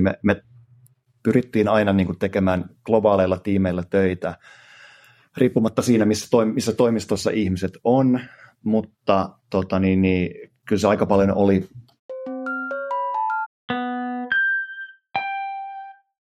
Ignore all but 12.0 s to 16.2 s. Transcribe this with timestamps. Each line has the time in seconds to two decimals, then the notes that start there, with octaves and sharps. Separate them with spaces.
12.10 C5
12.26 C4
12.46 F6
12.71 C#5
12.91 B5
13.14 A5
13.30 F6
13.70 B3
14.32 G6
15.16 G5